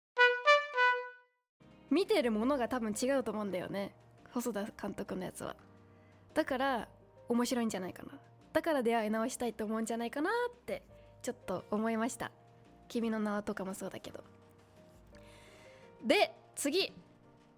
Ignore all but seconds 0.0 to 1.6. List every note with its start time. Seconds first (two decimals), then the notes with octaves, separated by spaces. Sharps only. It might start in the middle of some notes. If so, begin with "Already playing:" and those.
0.18 B4
0.47 D5
0.76 B4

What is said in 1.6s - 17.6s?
見てるものが多分違うと思うんだよね。細田監督のやつは。だから面白いんじゃないかな。だから出会い直したいと思うんじゃないかなってちょっと思いました「君の名は」とかもそうだけど。で次。